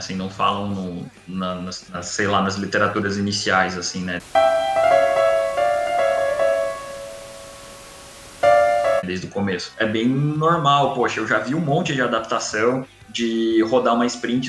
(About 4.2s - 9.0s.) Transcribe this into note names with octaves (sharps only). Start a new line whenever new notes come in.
E5 G5
E5
F5
C#5 E5
C#5 E5
D5 F5
F5
C#5 E5
C#5
D5
C#5 E5
D5 F5
C#5 E5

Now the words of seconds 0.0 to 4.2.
Assim, não falam no, na, nas, nas, sei lá, nas literaturas iniciais, assim, né?